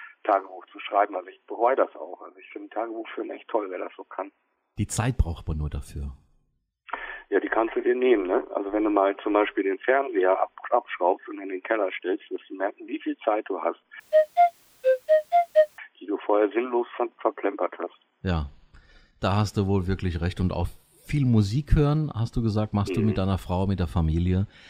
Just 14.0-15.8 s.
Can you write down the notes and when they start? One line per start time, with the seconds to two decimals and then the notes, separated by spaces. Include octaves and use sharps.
14.13 D#5
14.37 F5
14.84 C5
15.09 D#5
15.32 F5
15.55 D#5